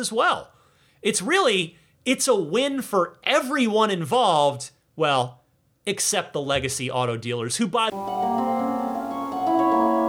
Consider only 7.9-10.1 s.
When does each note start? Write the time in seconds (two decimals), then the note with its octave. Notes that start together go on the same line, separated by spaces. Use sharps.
7.92 G3
8.07 F#5
8.22 A#3
8.38 C4
8.59 C#4
8.79 A5
8.95 F5
9.11 C#6
9.32 F#5
9.47 E4
9.59 C#5
9.71 A#3